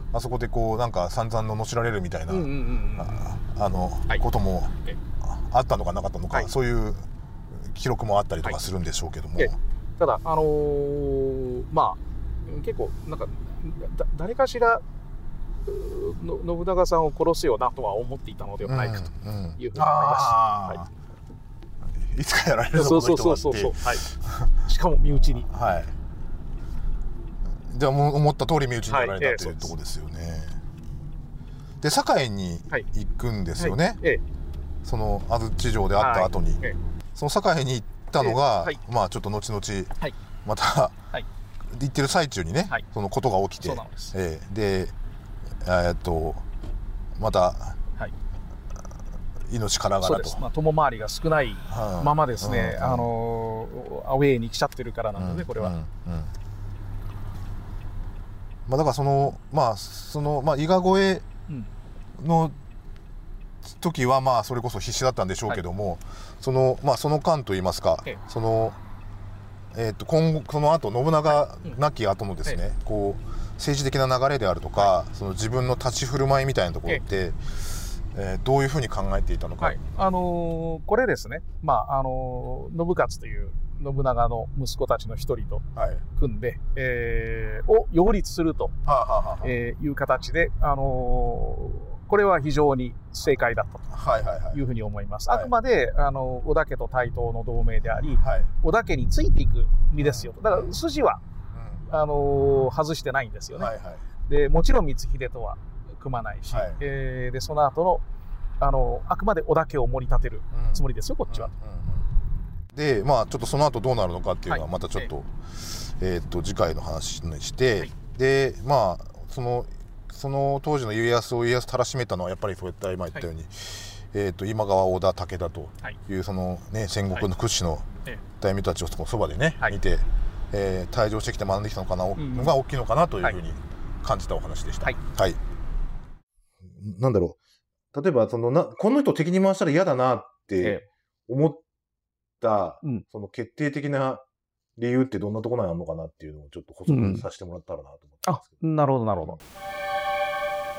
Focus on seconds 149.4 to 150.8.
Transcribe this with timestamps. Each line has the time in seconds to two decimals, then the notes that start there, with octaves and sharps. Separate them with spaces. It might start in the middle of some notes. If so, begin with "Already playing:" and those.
149.50 D5 G5 C#6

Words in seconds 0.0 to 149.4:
あそこでこう、なんか散々ののしられるみたいな、うんうんうんうん。ああの、はい。こともえあったのかなかったのか、はい。そういう記録もあったりとはいかするんでしょうけども、え。ただ、あのーまあ、結構、なんか、だ誰かしら、信長さんを殺すよなとは思っていたのではないかというふうに思います。あー。い。つかやられるぞそうそうそうそうそう。はい。しかも身内に。はい。じゃあもう思った通り身内にやられたはいというところですよね。で堺にはい。行くんですよね。その安土城で会った後に、その堺に行ったのが、まあちょっと後々、はい。また、はい。行ってる最中にね、はい。そのことが起きて、ですえっとまたはい。命からがらと。まあ、友回りが少ないはいままですね、うん。あのーアウェーに来ちゃってるからなんでね、これは。うん。うん。まあ、だからそのまあそのまあ伊賀越えうん。の時はまあそれこそ必死だったんでしょうけども、そのまあその間といいますか、ええ。そのえー、と今後その後信長い。うん。亡き後のですね、こう政治的な流れであるとか、その自分の立ち振る舞いみたいなところって、えーどういうふうに考えていたのか、はい。あのーこれですね、まあ、あのー信勝という信長の息子たちの一人とはい。組んで、えーを擁立すると、はえーいう形で、あのーこれは非常に正解だったはいはいはい。というふうに思います。はい。あくまで、あの、織田家と対等の同盟であり、はい、織田家についていく身ですよと。だから筋は、うあのー外してないんですよね。んはいはい。で、もちろん光秀とは組まないし、はい。えーで、その後の、あのあくまで織田家を盛り立てるつもりですよ、こっちは。うんうんうん。でまあちょっとその後どうなるのかっていうのははい。またちょっと,、えーっと次回の話にして、はい。でまあそのその当時の家康を家康たらしめたのはやっぱりそういった今言ったように、えーっと今川織田武田とはい。いうそのね戦国の屈指のえ。大名たちをそこそばでね、はい。見て、えー退場してきて学んできたのかな、んのが大きいのかなというふうに感じたお話でした。はいはい。なんだろう。例えば、そのな、この人敵に回したら嫌だなってえ思った、うんその決定的な理由ってどんなところにあるのかなっていうのをちょっと補足させてもらったらなと思ったんあですけど。、なるほど、なるほど。